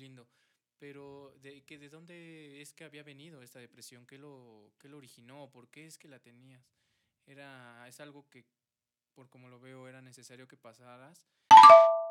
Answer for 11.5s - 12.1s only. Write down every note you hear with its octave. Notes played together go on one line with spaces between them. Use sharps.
A5
B5
D6
E5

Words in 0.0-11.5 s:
lindo. Pero, ¿de, que, ¿de dónde es que había venido esta depresión? ¿Qué lo, qué lo originó? ¿Por qué es que la tenías? Era, es algo que, por como lo veo, era necesario que pasaras,